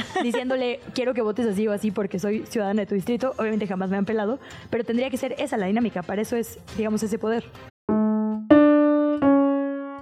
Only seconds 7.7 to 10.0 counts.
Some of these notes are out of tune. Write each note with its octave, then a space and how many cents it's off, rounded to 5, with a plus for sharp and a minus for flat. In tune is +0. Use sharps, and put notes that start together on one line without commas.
A3 -35
D4 +10
C#4 +5